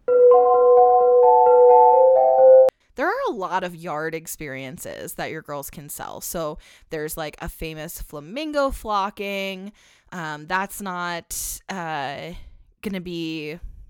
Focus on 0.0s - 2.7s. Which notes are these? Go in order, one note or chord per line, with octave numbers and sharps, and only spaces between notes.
B4
F#5 C6
B4
F#5 C6
B4
F#5 A5
B4
F#5 A5
C5
E5 G5
C5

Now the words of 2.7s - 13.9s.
there are a lot of yard experiences that your girls can sell. So there's like a famous flamingo flocking. Um, that's not uh, going to be